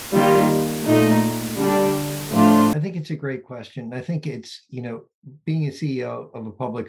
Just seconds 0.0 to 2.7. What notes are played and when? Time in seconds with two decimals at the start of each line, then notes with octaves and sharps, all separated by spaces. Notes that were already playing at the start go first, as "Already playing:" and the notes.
0.13 D#3 G3 A#3 F4
0.86 A#2 A3 D#4
1.60 D3 G3 D4
2.33 A2 F3 A3 D4 F4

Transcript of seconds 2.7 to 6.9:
I think it's a great question. I think it's, you know, being a CEO of a public